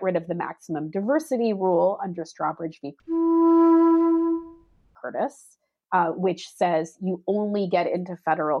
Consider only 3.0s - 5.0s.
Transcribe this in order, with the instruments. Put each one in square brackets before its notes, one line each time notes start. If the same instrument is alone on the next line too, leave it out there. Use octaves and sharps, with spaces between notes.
[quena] E4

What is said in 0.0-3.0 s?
rid of the maximum diversity rule under Strawbridge v.